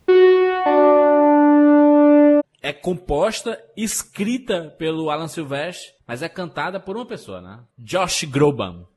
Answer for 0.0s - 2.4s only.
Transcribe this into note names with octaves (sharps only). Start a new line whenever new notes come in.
F#4
D4